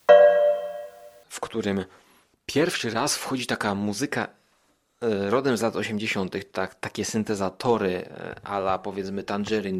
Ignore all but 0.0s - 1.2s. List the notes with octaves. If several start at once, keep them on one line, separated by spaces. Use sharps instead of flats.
B4 D5 F5 C#6